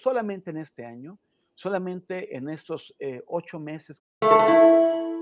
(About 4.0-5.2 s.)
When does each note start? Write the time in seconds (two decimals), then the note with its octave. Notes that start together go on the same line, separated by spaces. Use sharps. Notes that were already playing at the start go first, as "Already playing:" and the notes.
4.22 A3
4.31 A4
4.39 A3
4.48 E4